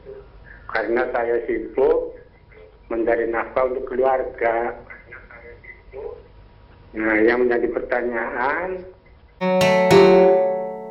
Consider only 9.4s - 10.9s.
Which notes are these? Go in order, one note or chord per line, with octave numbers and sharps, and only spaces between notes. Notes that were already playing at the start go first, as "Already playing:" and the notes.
Already playing: F#3
A3
F#3 F4 G4